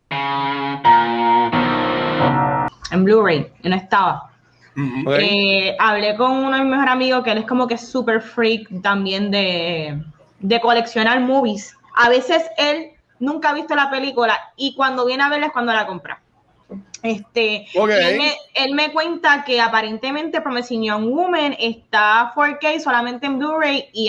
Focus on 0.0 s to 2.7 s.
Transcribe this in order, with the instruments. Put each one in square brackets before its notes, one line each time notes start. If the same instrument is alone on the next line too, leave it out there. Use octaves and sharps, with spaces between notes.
[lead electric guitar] C#3
[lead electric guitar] A#2 [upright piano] A#5
[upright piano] B1 [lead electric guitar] D#3 F3
[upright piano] F#1 B1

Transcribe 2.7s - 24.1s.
en Blu-ray y no estaba. Eh, hablé con uno de mis mejores amigos que él es como que súper freak también de, de coleccionar movies. A veces él nunca ha visto la película y cuando viene a verla es cuando la compra. Este, él, me, cuenta que aparentemente Promising Young Woman está 4K solamente en Blu-ray y